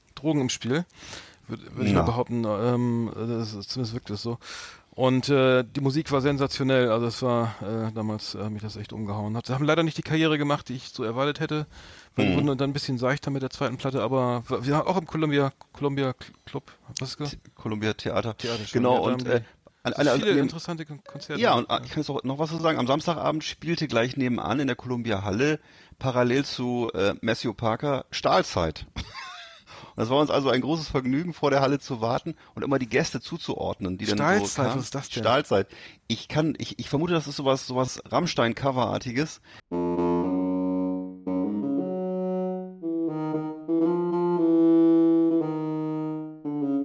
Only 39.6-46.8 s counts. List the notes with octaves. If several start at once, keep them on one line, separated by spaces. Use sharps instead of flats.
F2
F2
F#2
F#2
G#2
C#3
F#3
E3
D#3
D#3
E3
E3
F3
F3
E3
E3
D#3
D3
C#3